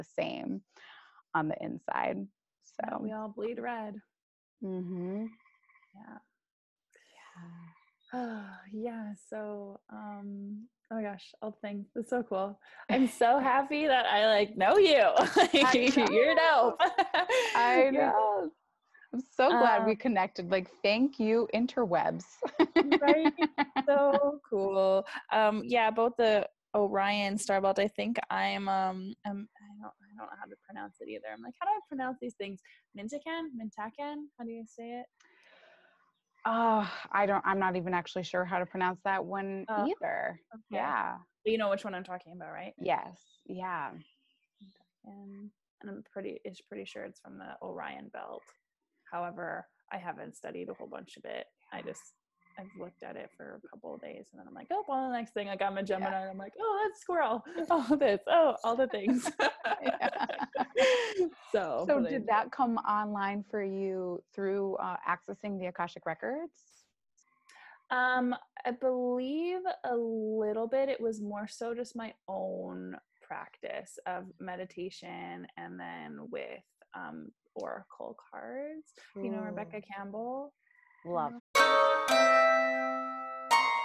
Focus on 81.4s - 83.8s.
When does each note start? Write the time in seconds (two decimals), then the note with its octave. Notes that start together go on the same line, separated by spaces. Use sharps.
81.55 D#4 A4 A#4 C#5
82.08 C4 E5
83.51 A#5 C6 C#6